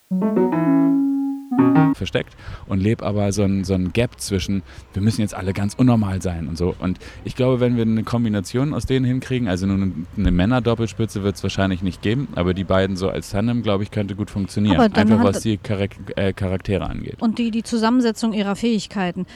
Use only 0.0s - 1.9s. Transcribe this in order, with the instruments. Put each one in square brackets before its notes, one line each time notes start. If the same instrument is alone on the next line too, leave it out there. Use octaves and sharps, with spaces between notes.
[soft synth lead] F#3
[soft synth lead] G#3 [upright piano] A3
[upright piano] F#3 [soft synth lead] B3
[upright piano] E3 [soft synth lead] D#4
[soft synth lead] C#4
B3
[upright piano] B2 [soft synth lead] C#4
[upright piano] D#3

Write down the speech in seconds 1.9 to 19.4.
versteckt und lebe aber so ein, so ein Gap zwischen, wir müssen jetzt alle ganz unnormal sein und so. Und ich glaube, wenn wir eine Kombination aus denen hinkriegen, also nur eine Männer-Doppelspitze wird es wahrscheinlich nicht geben, aber die beiden so als Tandem, glaube ich, könnte gut funktionieren. Einfach was die äh, Charaktere Charaktere angeht. Und die, die Zusammensetzung ihrer Fähigkeiten.